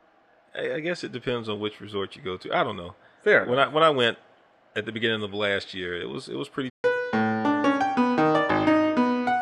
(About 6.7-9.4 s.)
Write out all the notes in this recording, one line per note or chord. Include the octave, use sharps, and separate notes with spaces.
B4
A2
D4
C#4
G5
B3
D#3
D5
G#1
D#4
B3
F#5